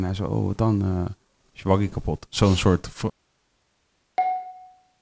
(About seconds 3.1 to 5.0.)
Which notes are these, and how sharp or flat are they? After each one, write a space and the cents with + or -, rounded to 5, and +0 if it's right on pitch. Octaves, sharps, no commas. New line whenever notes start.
F#5 +0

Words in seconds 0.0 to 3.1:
Hij zei, oh, wat dan? Is je waggie kapot? Zo'n soort